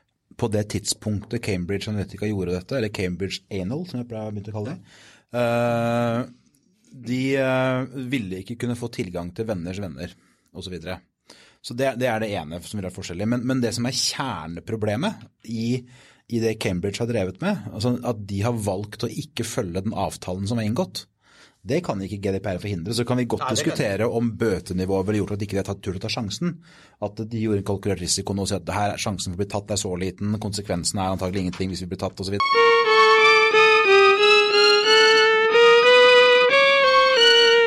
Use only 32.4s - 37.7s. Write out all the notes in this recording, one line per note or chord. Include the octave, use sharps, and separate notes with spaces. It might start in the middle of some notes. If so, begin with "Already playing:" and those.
Already playing: C#6
A#4
A4 C#6
D6
A4 D#6
G4 D#6
G#4 E6
G#4 F6
A4 F#6
A#4 D#6
B4
C#5 D6
C5 C#6
A#4 F#6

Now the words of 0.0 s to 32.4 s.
på det tidspunktet Cambridge Analytica gjorde dette, eller Cambridge Anal, som jeg pleier å begynne å kalle det, de uh, ville ikke kunne få tilgang til venners venner osv. Så, så det, det, er det ene som vil være forskjellig. Men, men, det som er kjerneproblemet i, i, det Cambridge har drevet med, altså at de har valgt å ikke følge den avtalen som er inngått, det kan ikke GDPR forhindre. Så kan vi godt Nei, diskutere om bøtenivået ville gjort at de ikke hadde tatt tur til å ta sjansen. At de gjorde en kalkulert risiko nå og sier at her, sjansen for å bli tatt er så liten, konsekvensen er antagelig ingenting hvis vi blir tatt osv.